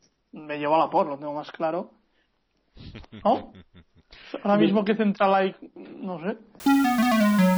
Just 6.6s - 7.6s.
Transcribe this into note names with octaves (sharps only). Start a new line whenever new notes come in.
C#4
B3
A3
B3
A3
G#3
F#3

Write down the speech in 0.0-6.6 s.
me llevo a la por, lo tengo más claro. ¿No? Ahora mismo que Central no sé.